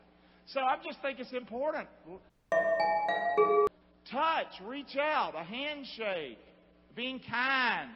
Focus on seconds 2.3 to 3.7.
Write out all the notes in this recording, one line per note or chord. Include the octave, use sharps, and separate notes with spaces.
E5
G#5
F5
G#4